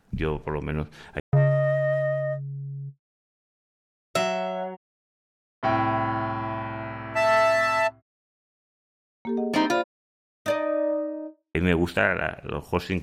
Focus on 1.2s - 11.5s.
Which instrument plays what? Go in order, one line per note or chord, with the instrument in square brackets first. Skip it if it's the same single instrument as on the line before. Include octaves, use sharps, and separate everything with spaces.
[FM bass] C#3 [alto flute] D#5
[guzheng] F#3 [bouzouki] E5
[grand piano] C2 A2 G5
[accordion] E5 A5
[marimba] A#3 G4 A4
G#4 D#5 F#5
[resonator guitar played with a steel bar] G3 C4 D#4
[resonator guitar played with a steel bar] F4 [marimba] C5 D5 B5
[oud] D#4 D5 D#5